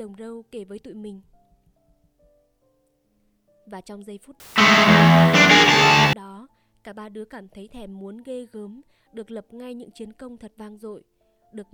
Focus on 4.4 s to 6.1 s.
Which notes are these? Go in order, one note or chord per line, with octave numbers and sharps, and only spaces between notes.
G#3 A3
E2
F#2 D4
G#4 A#4
D2 A5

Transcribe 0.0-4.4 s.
đồng râu kể với tụi mình. Và trong giây phút